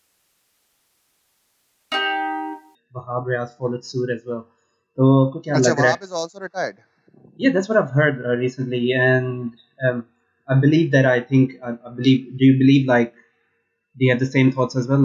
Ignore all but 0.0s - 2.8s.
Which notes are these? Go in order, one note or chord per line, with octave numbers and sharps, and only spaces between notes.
D#4 G4